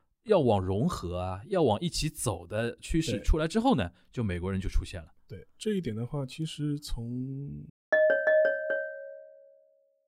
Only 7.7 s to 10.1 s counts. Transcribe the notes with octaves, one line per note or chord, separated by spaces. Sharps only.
D#5
C#5
D#5
C#5
C#5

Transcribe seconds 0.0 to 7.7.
要往融合啊、要往一起走的趋势出来之后呢，就美国人就出现了。对这一点的话，其实从